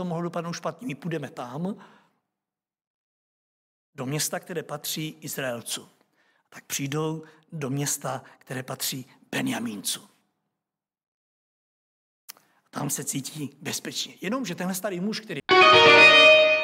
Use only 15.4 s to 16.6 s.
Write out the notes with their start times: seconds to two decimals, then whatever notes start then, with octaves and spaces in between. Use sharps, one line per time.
15.51 F#4
15.62 D#5
15.74 A#4
15.86 D4
15.97 D#5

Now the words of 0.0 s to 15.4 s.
mohlo dopadnout špatně. My půjdeme tam, do města, které patří Izraelcům. Tak přijdou do města, které patří Benjamíncům. Tam se cítí bezpečně. Jenomže tenhle starý muž, který